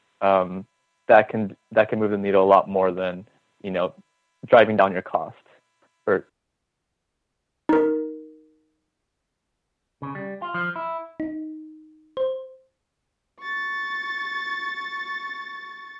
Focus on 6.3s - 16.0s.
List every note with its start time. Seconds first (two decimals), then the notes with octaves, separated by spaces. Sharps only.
7.69 D#4 A#4
10.02 C#3
10.15 G3
10.42 F4
10.54 F3
10.76 E4
11.20 D#4
12.17 C5
13.40 C#6 A6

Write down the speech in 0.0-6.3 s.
um, that can that can move the needle a lot more than you know driving down your cost or,